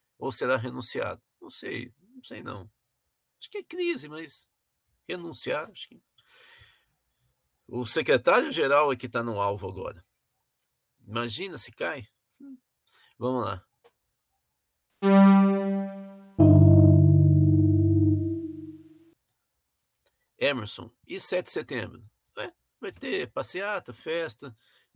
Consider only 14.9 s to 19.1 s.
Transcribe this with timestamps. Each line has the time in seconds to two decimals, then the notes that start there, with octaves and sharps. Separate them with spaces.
15.02 G3
16.39 G2 D3 D#4 E4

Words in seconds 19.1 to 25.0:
Emerson, e 7 de setembro? É, vai ter passeata, festa.